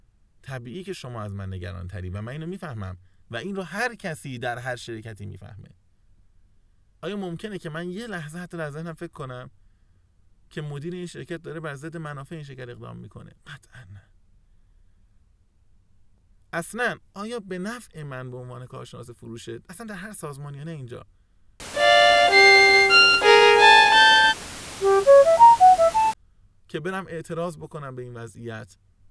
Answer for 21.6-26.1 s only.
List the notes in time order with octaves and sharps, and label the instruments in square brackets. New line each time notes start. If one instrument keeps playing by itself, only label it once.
[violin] D5 F5
G4 C7
F6
G#4 A#4
G#5 A5
A5 G6
[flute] G4
C#5
E5
A#5
F#5
E5
A5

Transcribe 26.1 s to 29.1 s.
که برم اعتراض بکنم به این وضعیت